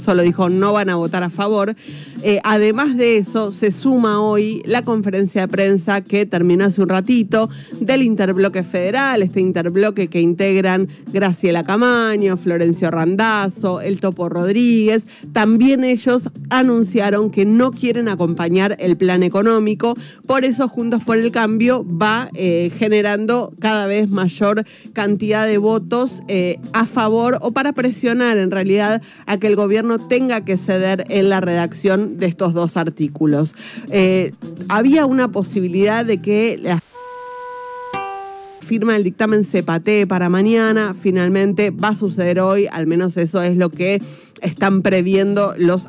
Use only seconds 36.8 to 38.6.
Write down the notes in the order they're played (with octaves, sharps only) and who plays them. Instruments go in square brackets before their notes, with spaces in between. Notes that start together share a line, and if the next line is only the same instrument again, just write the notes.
[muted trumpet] B4
[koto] G4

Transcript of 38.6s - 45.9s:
firma del dictamen se patee para mañana, finalmente va a suceder hoy, al menos eso es lo que están previendo los